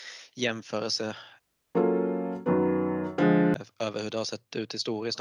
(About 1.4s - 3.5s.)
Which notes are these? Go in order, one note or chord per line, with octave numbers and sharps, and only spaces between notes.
F#3 A#3 C#4 F4 A4
F#2 D#3 F#3 B3
D3 F3 G#3